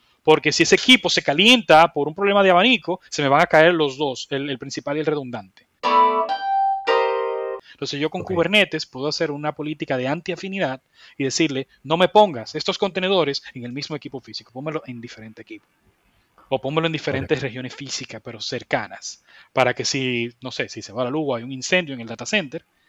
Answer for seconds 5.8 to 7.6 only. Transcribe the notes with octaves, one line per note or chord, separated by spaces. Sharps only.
A3 B3 E4 D5
G5
G4 A#4 C5 D#5